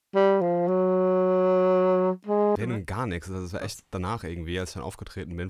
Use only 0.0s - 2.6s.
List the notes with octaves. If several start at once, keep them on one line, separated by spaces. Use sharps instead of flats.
G3
F3
F#3
G#3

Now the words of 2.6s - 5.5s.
Wenn gemerkt? gar nichts. Also es war echt danach irgendwie, als ich dann aufgetreten bin.